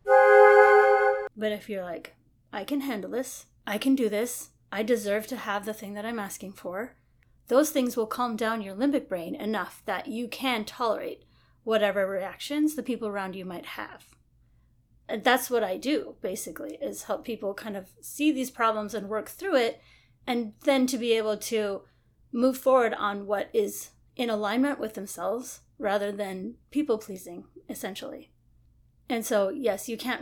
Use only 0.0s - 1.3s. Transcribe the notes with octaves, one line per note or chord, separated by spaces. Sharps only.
G#4 C5 G5 F#6